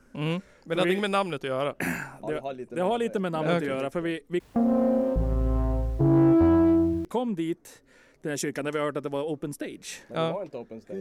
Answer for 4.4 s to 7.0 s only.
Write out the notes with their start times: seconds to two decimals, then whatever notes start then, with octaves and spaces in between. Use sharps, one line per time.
4.56 F#2 A#3 C4
5.16 A1 C3
6.00 C#3 E4
6.41 F2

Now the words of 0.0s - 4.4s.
Mm. Men det hade inget med namnet att göra. Ja, det har lite Det har lite med namnet Ja, att göra för vi, vi